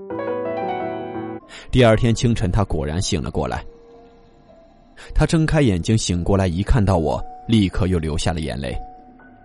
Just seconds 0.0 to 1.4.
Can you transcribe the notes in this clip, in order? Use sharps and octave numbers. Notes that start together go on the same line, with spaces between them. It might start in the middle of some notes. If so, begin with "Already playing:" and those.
Already playing: G3
A2 B4
C#5
B3 B4
A2 E5
G5
F#3
F#5
A2 E5
B3
A2